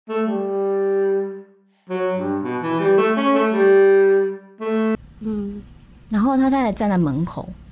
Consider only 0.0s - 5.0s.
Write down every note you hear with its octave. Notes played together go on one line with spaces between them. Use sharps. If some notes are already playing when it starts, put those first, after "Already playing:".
A3
G3
F#3
G2
B2
E3
G3
A3
C#4
A3
G3
A3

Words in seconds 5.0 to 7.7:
嗯，然后他太太站在门口，